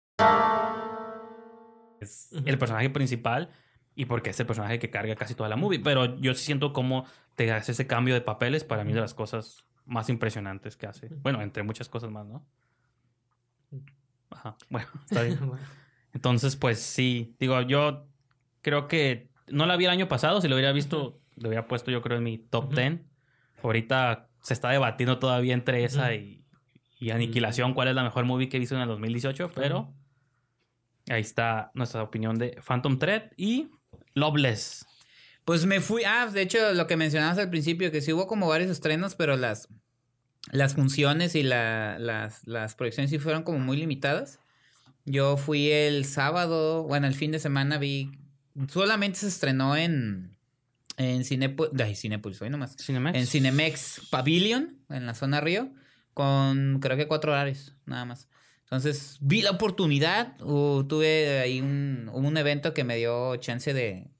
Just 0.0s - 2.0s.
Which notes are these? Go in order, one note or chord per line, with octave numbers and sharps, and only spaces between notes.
A3 A#3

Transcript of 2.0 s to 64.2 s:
es el personaje principal y porque es el personaje que carga casi toda la movie. Pero yo sí siento cómo te hace ese cambio de papeles para mí de las cosas más impresionantes que hace. Bueno, entre muchas cosas más, ¿no? Ajá, bueno, está bien. Entonces, pues sí, digo, yo creo que no la vi el año pasado, si lo hubiera visto, lo hubiera puesto yo creo en mi top. 10. Ahorita se está debatiendo todavía entre esa y, y Aniquilación, cuál es la mejor movie que he visto en el 2018, pero ahí está nuestra opinión de Phantom Thread y Loveless. Pues me fui. Ah, de hecho, lo que mencionabas al principio, que sí hubo como varios estrenos, pero las, las funciones y la- las, las proyecciones sí fueron como muy limitadas. Yo fui el sábado, bueno, el fin de semana vi. Solamente se estrenó en. En Cinepolis. Ay, Cinepolis, hoy nomás. Cinemex. En Cinemex Pavilion, en la zona Río, con creo que cuatro horarios, nada más. Entonces, vi la oportunidad, uh, tuve ahí un, un evento que me dio chance de,